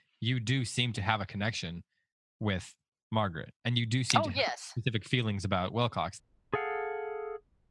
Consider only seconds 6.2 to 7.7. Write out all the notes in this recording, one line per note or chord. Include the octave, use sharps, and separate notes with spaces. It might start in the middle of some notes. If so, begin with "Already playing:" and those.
G#4 A4 F5 F#5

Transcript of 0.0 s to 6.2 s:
you do seem to have a connection with Margaret. And you do seem Oh, to have yes. specific feelings about Wilcox.